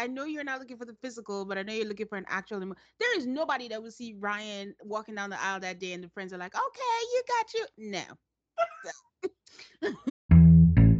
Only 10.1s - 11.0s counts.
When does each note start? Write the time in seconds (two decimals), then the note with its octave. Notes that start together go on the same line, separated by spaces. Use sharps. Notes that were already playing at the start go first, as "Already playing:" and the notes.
10.31 E2
10.77 A1